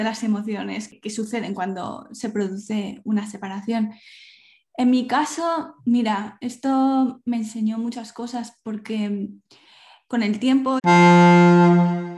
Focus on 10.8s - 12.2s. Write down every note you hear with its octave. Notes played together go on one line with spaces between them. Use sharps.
F3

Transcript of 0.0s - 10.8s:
de las emociones que suceden cuando se produce una separación. En mi caso, mira, esto me enseñó muchas cosas porque con el tiempo